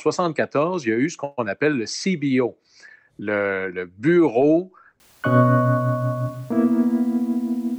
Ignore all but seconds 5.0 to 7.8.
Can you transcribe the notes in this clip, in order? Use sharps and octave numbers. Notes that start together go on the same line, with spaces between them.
B2 C#4 D#5 C#6 F#6
A#3 B3 E4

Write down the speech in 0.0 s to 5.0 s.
74, il y a eu ce qu'on appelle le CBO, le, le Bureau